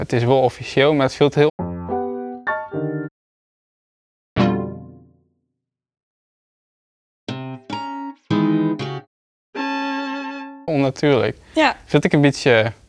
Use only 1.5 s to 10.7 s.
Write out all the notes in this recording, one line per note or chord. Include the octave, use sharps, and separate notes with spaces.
F2
B3 G4 F#5
D#5 A5 C#6 F6 A6
D3 D#3 G4
F2 B2 D3 G3 F4
C3
C#4 A#5
D#3 E3 G#3 B3 D#4
C#3 F#4 G4
C#4 A5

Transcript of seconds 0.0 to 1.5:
het is wel officieel, maar het voelt heel